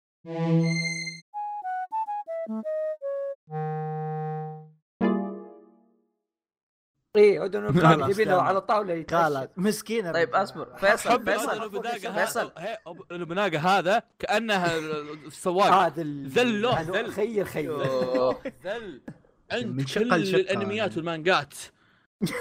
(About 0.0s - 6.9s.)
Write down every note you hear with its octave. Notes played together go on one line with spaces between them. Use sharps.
E3
C7
G#5
F#5
A5
G#5
E5
A3
D#5
C#5
D#3
G3 A#3 E4 F4 G#4 D5